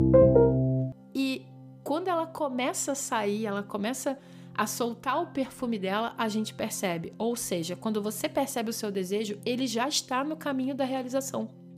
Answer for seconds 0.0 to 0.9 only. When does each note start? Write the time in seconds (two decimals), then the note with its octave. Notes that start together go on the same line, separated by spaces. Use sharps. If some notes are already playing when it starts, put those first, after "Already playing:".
Already playing: C2
0.14 C5
0.21 C3
0.35 A#4